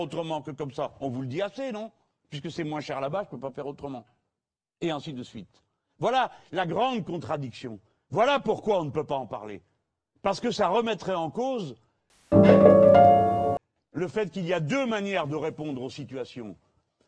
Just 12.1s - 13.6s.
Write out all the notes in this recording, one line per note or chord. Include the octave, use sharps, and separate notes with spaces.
A1 A2 G3 D5
C#5
D5
C#5
D5
F5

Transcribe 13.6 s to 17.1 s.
le fait qu'il y a deux manières de répondre aux situations.